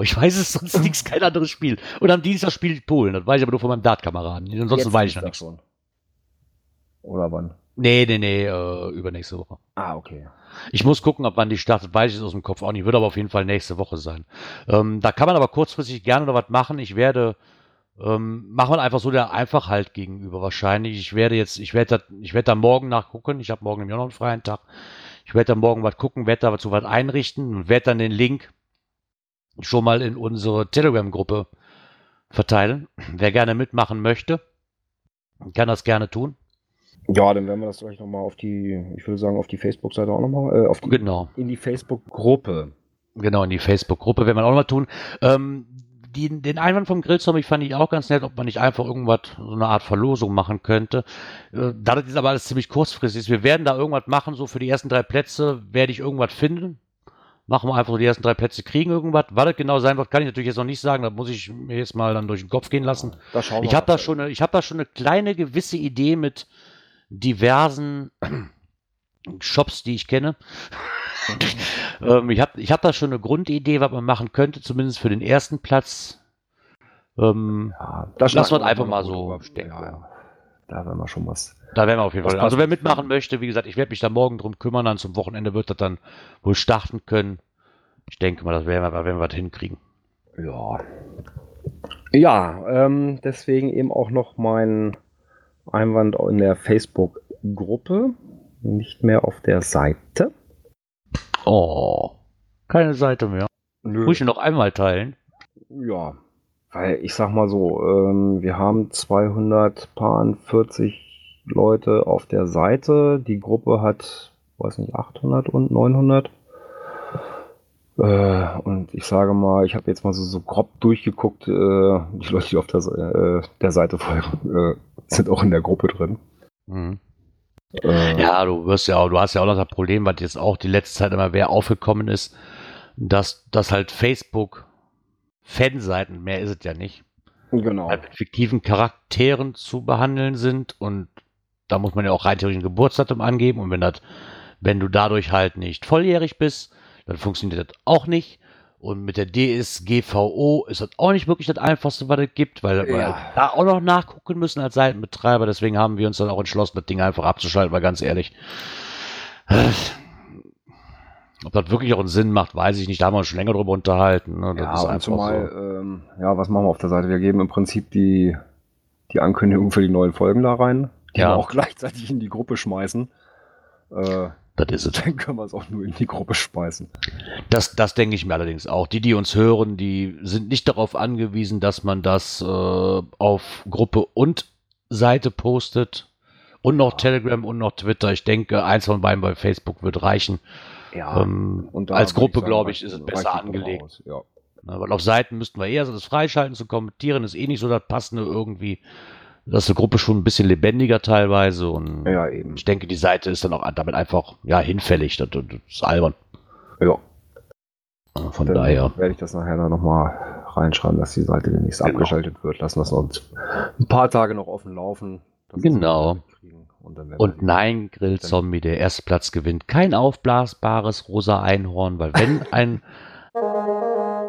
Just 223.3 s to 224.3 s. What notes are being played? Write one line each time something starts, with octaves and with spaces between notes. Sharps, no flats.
A#3
G#3
G#3
G#3
A#3
G#3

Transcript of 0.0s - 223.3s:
Ich weiß es sonst nichts, kein anderes Spiel. Und am Dienstag spielt Polen. Das weiß ich aber nur von meinem Dart-Kameraden. Ansonsten Jetzt weiß ich noch nichts. schon. Oder wann? Nee, nee, nee, äh, übernächste Woche. Ah, okay. Ich muss gucken, ob wann die startet, weiß ich es aus dem Kopf auch nicht. Wird aber auf jeden Fall nächste Woche sein. Ähm, da kann man aber kurzfristig gerne noch was machen. Ich werde, ähm, machen wir einfach so der Einfachheit gegenüber wahrscheinlich. Ich werde jetzt, ich werde da, ich werde da morgen nachgucken. Ich habe morgen im Jahr noch einen freien Tag. Ich werde da morgen was gucken, werde da zu was einrichten und werde dann den Link schon mal in unsere Telegram-Gruppe verteilen. Wer gerne mitmachen möchte, kann das gerne tun. Ja, dann werden wir das gleich nochmal auf die, ich würde sagen, auf die Facebook-Seite auch nochmal, äh, auf die, Genau. in die Facebook-Gruppe. Genau, in die Facebook-Gruppe werden wir auch noch mal tun. Ähm, die, den Einwand vom Grillzombie fand ich auch ganz nett, ob man nicht einfach irgendwas, so eine Art Verlosung machen könnte. Äh, da das jetzt aber alles ziemlich kurzfristig ist, wir werden da irgendwas machen, so für die ersten drei Plätze werde ich irgendwas finden. Machen wir einfach so die ersten drei Plätze kriegen irgendwas. Was das genau sein wird, kann ich natürlich jetzt noch nicht sagen. Da muss ich mir jetzt mal dann durch den Kopf gehen lassen. Ich habe da schon, eine, ich habe da schon eine kleine gewisse Idee mit diversen Shops, die ich kenne. ähm, ich habe, ich habe da schon eine Grundidee, was man machen könnte, zumindest für den ersten Platz. Ähm, Ja, da Lass schnacken wir einfach mal so. Ja, ja. Da werden wir schon was. da werden wir auf jeden Das Fall. Also wer mitmachen möchte, wie gesagt, ich werde mich da morgen drum kümmern. Dann zum Wochenende wird das dann wohl starten können. Ich denke mal, das werden wir, da werden wir was hinkriegen. Ja. Ja, ähm, deswegen eben auch noch mein Einwand in der Facebook-Gruppe, nicht mehr auf der Seite. Oh, keine Seite mehr. Nö. Muss ich noch einmal teilen? Ja, weil ich sag mal so, ähm, wir haben 240 Leute auf der Seite. Die Gruppe hat, weiß nicht, 800 und 900. Äh, und ich sage mal, ich habe jetzt mal so, so grob durchgeguckt, äh, die Leute, die auf der, äh, der Seite folgen, äh, sind auch in der Gruppe drin. Mhm. Ja, du wirst ja auch, du hast ja auch noch das Problem, was jetzt auch die letzte Zeit immer mehr aufgekommen ist, dass, dass halt Facebook Fanseiten, mehr ist es ja nicht, genau. halt mit fiktiven Charakteren zu behandeln sind und da muss man ja auch rein theoretisch ein Geburtsdatum angeben und wenn das, wenn du dadurch halt nicht volljährig bist, dann funktioniert das auch nicht. Und mit der DSGVO ist das auch nicht wirklich das Einfachste, was es gibt, weil wir Ja. da auch noch nachgucken müssen als Seitenbetreiber. Deswegen haben wir uns dann auch entschlossen, das Ding einfach abzuschalten, weil ganz ehrlich, äh, ob das wirklich auch einen Sinn macht, weiß ich nicht. Da haben wir uns schon länger drüber unterhalten. Ne? Das Ja, ist und zumal, so. ähm, ja, was machen wir auf der Seite? Wir geben im Prinzip die, die Ankündigung für die neuen Folgen da rein, die Ja. wir auch gleichzeitig in die Gruppe schmeißen. Äh, Das ist es. dann können wir es auch nur in die Gruppe schmeißen. Das, das denke ich mir allerdings auch. Die, die uns hören, die sind nicht darauf angewiesen, dass man das äh, auf Gruppe und Seite postet. Und noch Telegram und noch Twitter. Ich denke, eins von beiden bei Facebook wird reichen. Ja, ähm, als Gruppe, glaube ich, ist es besser angelegt. Ja. Ne, weil auf Seiten müssten wir eher so das freischalten zu kommentieren, ist eh nicht so das Passende irgendwie. Das ist eine Gruppe schon ein bisschen lebendiger teilweise und Ja, eben. ich denke, die Seite ist dann auch damit einfach ja hinfällig. Das, das ist albern. Ja, Von dann daher. werde ich das nachher dann nochmal reinschreiben, dass die Seite demnächst Genau. abgeschaltet wird. Lassen das noch ein paar Tage noch offen laufen. Genau. Und, Und nein, Grillzombie, der erste Platz gewinnt. Kein aufblasbares rosa Einhorn, weil wenn ein.